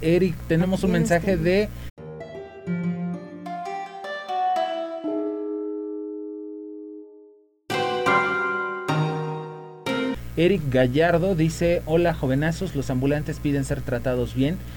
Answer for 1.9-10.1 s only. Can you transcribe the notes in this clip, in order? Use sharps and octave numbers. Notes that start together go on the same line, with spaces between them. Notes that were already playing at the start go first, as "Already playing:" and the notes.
D#2
E5
G4
F3
F3
D4
F4
G4
G5
D5
F#4
E4
D#4 G#4
F#4 G4 B4 C5 G5
G3 G4 C6 F6 C7
D#3 A#5
A3 C4 A#4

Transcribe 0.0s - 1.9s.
Eric, tenemos un mensaje de